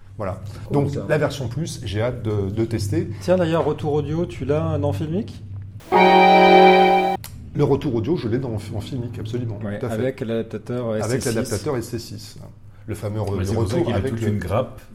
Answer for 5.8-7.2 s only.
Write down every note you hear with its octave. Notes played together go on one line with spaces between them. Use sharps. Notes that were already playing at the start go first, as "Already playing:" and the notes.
F#3 E4 F#4 G#4 D#5 G5 A#5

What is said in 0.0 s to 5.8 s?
Voilà. Donc, ça. la version plus, j'ai hâte de, de tester. Tiens, d'ailleurs, retour audio, tu l'as dans Filmic?